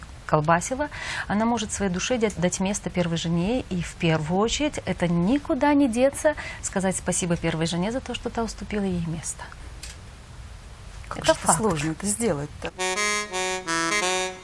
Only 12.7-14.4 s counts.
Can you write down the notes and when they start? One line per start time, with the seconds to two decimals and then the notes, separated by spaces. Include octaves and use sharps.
12.79 F#3
12.96 G#3
13.31 F#3
13.67 E3
13.91 G#3
14.01 F#3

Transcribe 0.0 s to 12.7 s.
колбасило, она может своей душе дать, дать место первой жене, и в первую очередь это никуда не деться, сказать спасибо первой жене за то, что та уступила ей место. Как Это факт. сложно это сделать-то.